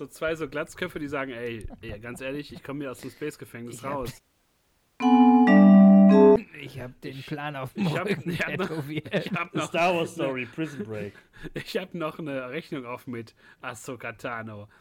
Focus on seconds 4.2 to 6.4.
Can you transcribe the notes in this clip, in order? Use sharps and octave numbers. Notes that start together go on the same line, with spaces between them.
B3 C4 A4 F#5 G#5
G3 D4 D5 E5
C4 G#4 E5 A5